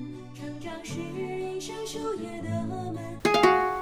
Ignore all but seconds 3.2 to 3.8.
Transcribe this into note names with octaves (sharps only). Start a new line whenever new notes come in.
G#4
F5
F#4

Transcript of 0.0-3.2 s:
成长是一扇树叶的门，